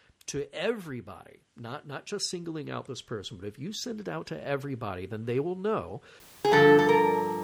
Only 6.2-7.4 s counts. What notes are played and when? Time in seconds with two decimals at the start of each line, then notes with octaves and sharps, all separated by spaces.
6.45 G#4
6.52 G2 D3 F3 A4
6.79 A4
6.89 A#4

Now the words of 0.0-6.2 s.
to everybody, not not just singling out this person, but if you send it out to everybody, then they will know